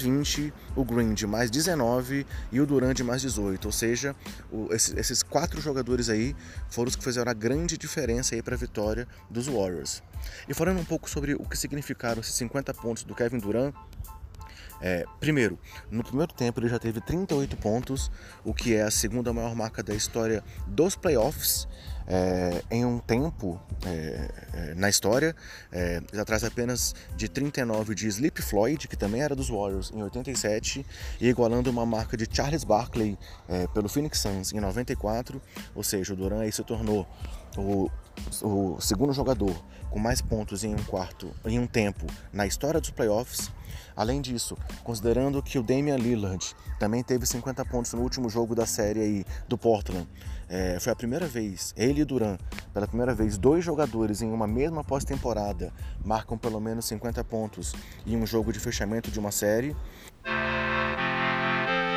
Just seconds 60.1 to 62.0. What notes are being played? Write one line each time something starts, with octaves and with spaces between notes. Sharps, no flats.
D2 C3 A3 F4 C5
C3 F3 A3 C4 F4
F3 C4 A4 C5